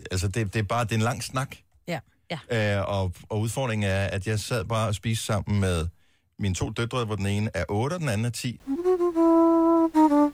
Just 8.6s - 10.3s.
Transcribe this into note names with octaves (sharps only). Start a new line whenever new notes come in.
C#4
F4
F#4
F4
E4
D#4
D4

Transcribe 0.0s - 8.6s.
altså, det, det er bare det er en lang snak. Ja. Øh, og, og udfordringen er, at jeg sad bare og spiste sammen med mine to døtre, hvor den ene er 8, og den anden er 10.